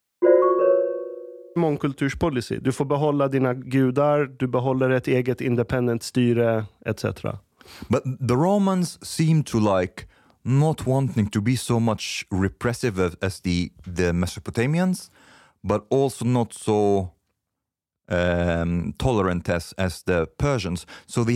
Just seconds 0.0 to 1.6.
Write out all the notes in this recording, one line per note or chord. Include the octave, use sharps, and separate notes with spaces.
F4 F#4 A#4 C5 D5 E5
C#6
A#4 B4 C#5